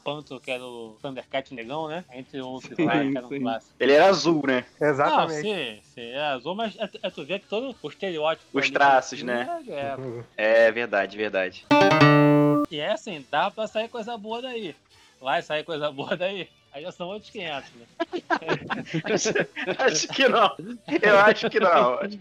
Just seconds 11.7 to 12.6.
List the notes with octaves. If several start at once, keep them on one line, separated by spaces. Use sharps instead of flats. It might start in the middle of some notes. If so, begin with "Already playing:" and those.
D4
G3
D#3
D3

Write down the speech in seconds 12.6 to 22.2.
E é assim, dá pra sair coisa boa daí. Vai sair coisa boa daí. Aí já são outros 500, né? acho, acho que não. Eu acho que não.